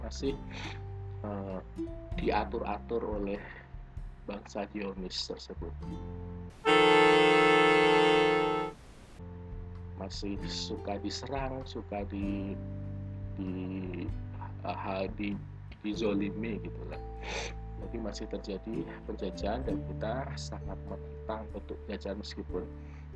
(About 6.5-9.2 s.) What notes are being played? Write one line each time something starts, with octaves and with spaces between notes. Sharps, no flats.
D#3 F3 A4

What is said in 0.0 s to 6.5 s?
masih uh, diatur-atur oleh bangsa Zionis tersebut